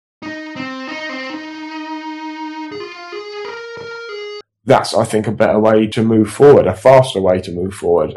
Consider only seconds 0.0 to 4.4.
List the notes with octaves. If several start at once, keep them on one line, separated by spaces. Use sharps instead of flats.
D#4
C4
D#4
C4
D#4
G#4
F4
G#4
A#4
A#4
G#4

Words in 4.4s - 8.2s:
that's I think a better way to move forward, a faster way to move forward,